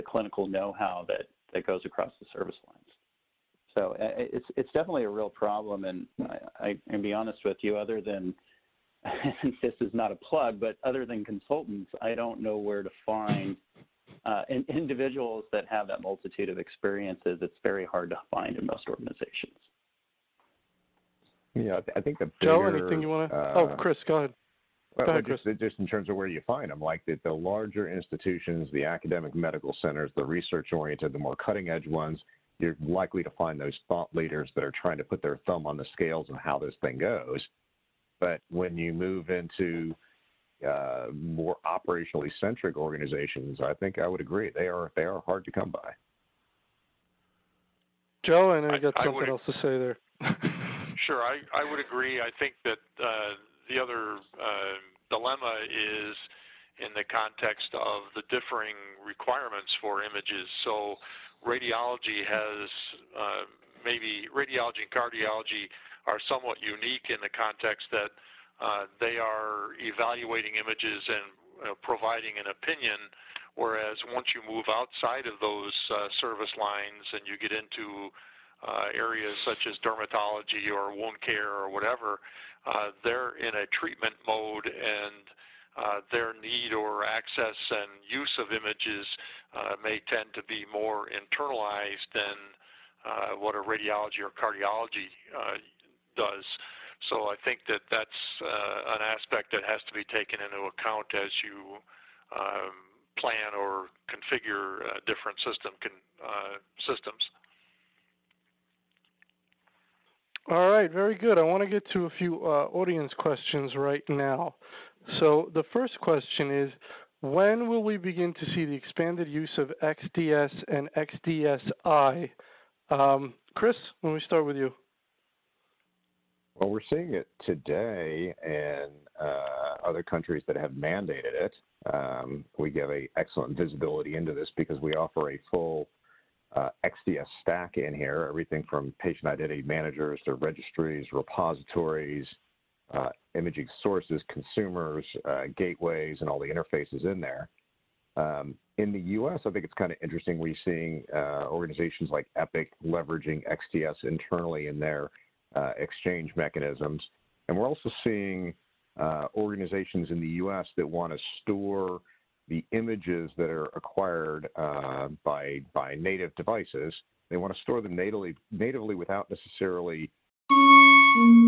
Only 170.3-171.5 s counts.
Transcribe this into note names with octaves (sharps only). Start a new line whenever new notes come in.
C#4 C#6
A#3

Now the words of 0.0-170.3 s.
clinical know-how that, that goes across the service lines. So uh, it's it's definitely a real problem, and I, I can be honest with you. Other than this is not a plug, but other than consultants, I don't know where to find uh, individuals that have that multitude of experiences. It's very hard to find in most organizations. Yeah, I think the bigger, Joe, anything you want to? Uh, oh, Chris, go ahead. Well, go ahead, just, Chris. just in terms of where you find them, like the, the larger institutions, the academic medical centers, the research oriented, the more cutting edge ones, you're likely to find those thought leaders that are trying to put their thumb on the scales of how this thing goes. But when you move into uh, more operationally centric organizations, I think I would agree they are they are hard to come by. Joe, I know you got something else to say there. Sure, I, I would agree. I think that uh, the other uh, dilemma is in the context of the differing requirements for images. So, radiology has uh, maybe radiology and cardiology are somewhat unique in the context that uh, they are evaluating images and uh, providing an opinion. Whereas once you move outside of those uh, service lines and you get into uh, areas such as dermatology or wound care or whatever, uh, they're in a treatment mode and uh, their need or access and use of images uh, may tend to be more internalized than uh, what a radiology or cardiology uh, does. So I think that that's uh, an aspect that has to be taken into account as you um, plan or configure uh, different system con- uh, systems. All right, very good. I want to get to a few uh, audience questions right now. So the first question is, when will we begin to see the expanded use of XDS and XDSI? Um, Chris, let me start with you. Well, we're seeing it today in uh, other countries that have mandated it. Um, we give a excellent visibility into this because we offer a full uh, XDS stack in here, everything from patient identity managers to registries, repositories, uh, imaging sources, consumers, uh, gateways, and all the interfaces in there. Um, in the U.S., I think it's kind of interesting. We're seeing uh, organizations like Epic leveraging XDS internally in their uh, exchange mechanisms, and we're also seeing uh, organizations in the U.S. that want to store the images that are acquired uh, by by native devices. They want to store them natively natively without necessarily